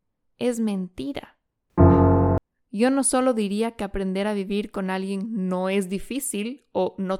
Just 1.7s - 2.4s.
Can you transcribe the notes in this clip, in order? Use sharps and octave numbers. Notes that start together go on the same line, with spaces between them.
F#1 F#2 F3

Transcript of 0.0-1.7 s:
es mentira.